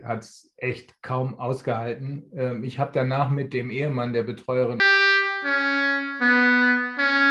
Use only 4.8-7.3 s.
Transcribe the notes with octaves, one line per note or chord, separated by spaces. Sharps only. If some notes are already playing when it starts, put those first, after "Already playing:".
Already playing: G4
C#4
B3
C#4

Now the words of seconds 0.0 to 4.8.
hat es echt kaum ausgehalten. Ähm, ich habe danach mit dem Ehemann der Betreuerin